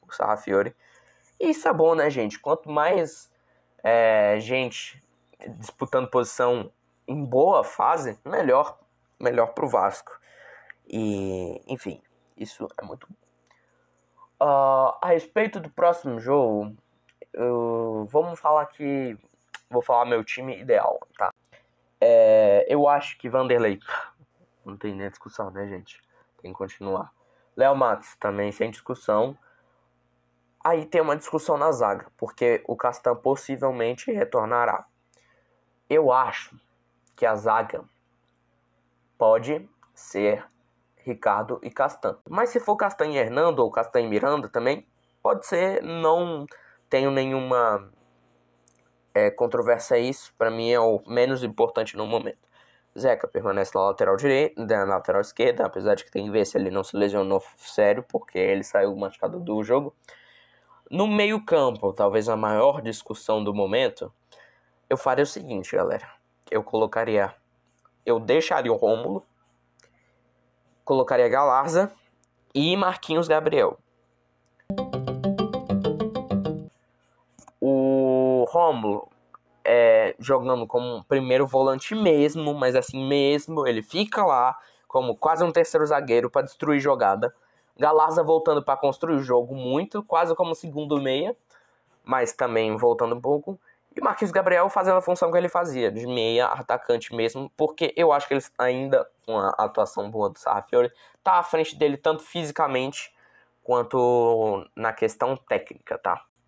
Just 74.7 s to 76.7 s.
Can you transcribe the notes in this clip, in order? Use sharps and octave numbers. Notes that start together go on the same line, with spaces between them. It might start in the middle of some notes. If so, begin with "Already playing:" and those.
Already playing: G3
C4
C3
C3
G3
A3 G4
C4
G2
D#3 A4
A3
C4
G2
D#3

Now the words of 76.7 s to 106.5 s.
O Rômulo é, jogando como primeiro volante mesmo, mas assim mesmo, ele fica lá como quase um terceiro zagueiro para destruir jogada. Galarza voltando para construir o jogo muito, quase como segundo meia, mas também voltando um pouco. E Marquinhos Gabriel fazendo a função que ele fazia, de meia atacante mesmo, porque eu acho que ele ainda, com a atuação boa do Sarrafiori, tá à frente dele tanto fisicamente quanto na questão técnica, tá?